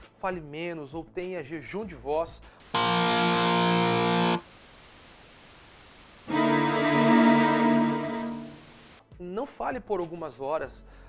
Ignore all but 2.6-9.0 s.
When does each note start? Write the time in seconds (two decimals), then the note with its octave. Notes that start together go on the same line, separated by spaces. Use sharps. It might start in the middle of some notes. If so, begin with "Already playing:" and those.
2.75 F3 A#3
6.30 D3 A#3 D#4 E4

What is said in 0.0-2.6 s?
Fale menos ou tenha jejum de voz.